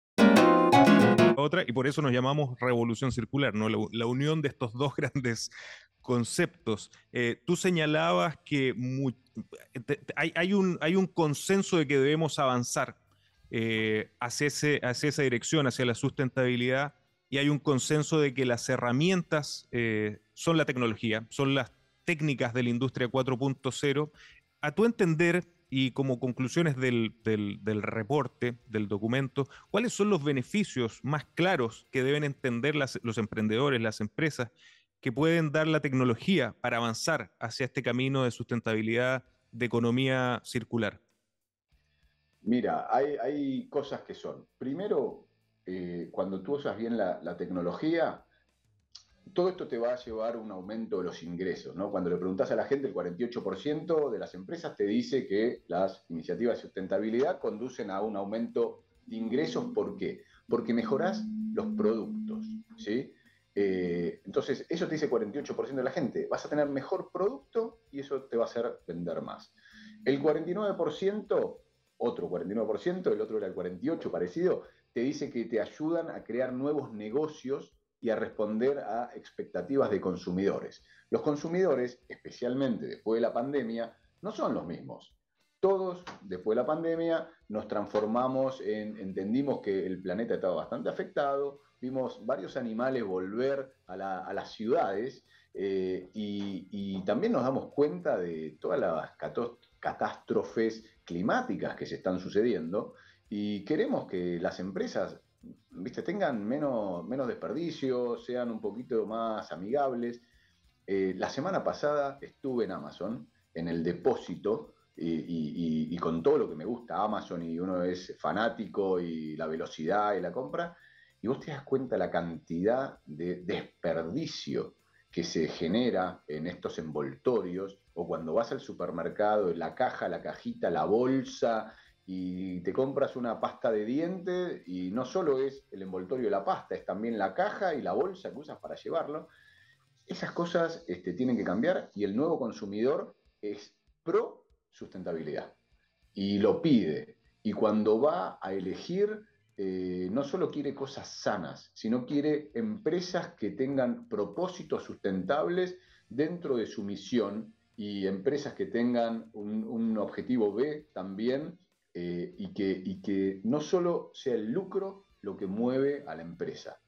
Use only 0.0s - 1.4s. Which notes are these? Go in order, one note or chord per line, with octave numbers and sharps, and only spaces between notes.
G3 G#3 A#3 C#4 A#4 D5
F3 B3 C4 D#4 F4 F#4
D2 C3 C#4 F#5 G#5
E3 G#3 B3 C#4 D4 F4
B2 F3 G3 G#3 B3
E3 F#3 G#3 A#3 F4